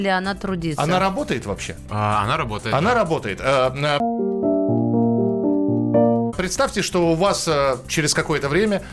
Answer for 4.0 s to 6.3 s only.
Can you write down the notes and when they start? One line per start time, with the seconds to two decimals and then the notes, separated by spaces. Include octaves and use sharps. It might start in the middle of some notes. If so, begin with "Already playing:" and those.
Already playing: A#3 F5
4.19 G3
4.43 D4 E5
4.68 A#2
4.93 A#3
5.18 G3
5.43 D4
5.68 A#2
5.94 A#3 D5